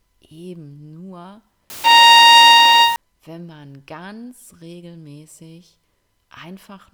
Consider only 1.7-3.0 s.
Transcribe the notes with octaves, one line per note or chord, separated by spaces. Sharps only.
A#5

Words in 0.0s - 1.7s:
eben nur,